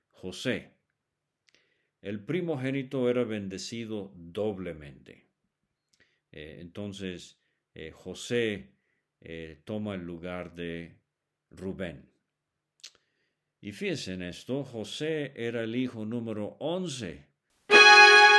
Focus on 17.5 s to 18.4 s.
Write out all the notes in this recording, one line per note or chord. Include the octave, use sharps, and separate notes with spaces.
F#4 G#4 G#5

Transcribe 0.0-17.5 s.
José. El primogénito era bendecido doblemente. Eh, entonces, eh, José eh, toma el lugar de Rubén. Y fíjense en esto, José era el hijo número once